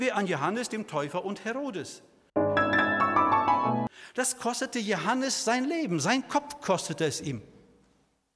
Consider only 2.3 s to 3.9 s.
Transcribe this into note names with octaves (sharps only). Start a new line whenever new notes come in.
G#1 G#2 G#3 D4
E6 G#6
A6
E6 G#6
C#6 E6
B5 D6
A5 C#6
G#5 B5
B2 A3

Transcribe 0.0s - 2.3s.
wir an Johannes, dem Täufer und Herodes.